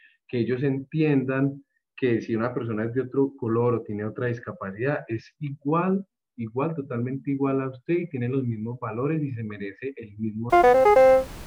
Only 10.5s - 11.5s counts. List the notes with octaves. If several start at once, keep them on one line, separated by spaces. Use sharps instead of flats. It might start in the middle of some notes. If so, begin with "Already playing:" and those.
F4
B3
C4
G#4
C4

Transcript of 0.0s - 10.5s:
que ellos entiendan que si una persona es de otro color o tiene otra discapacidad, es igual, igual, totalmente igual a usted y tiene los mismos valores y se merece el mismo